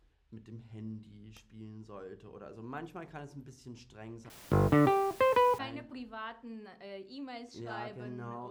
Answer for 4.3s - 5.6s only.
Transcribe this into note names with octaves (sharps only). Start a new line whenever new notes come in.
G1
D3
G4
C5
B4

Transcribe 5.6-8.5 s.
keine privaten äh, E-Mails Ja, schreiben genau.